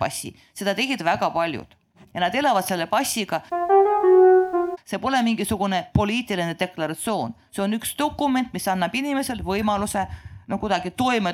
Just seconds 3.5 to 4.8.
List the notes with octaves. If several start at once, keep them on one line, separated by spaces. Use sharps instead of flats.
F4
G4
G#4
F#4
F4